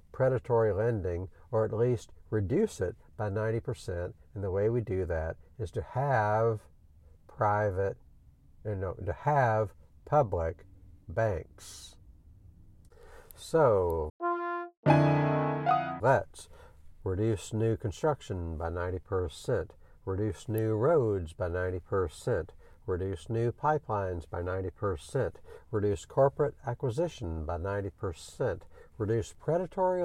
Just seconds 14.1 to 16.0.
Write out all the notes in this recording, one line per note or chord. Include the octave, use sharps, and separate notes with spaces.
F4
F2 D3 D#3 A3 D4 E4 D#5 G#5
F5 F#5 D#6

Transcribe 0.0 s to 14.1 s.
predatory lending or at least reduce it by 90%. And the way we do that is to have private, you know, to have public banks. So